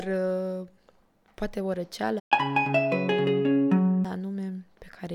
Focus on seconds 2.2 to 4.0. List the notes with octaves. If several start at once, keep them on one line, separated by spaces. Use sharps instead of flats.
G#5
C#3 B5
G#5
C#3
E5
F#3 B4
G#4
C#3
G#4
C#4
F#3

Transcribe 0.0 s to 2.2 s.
uh, poate o răceală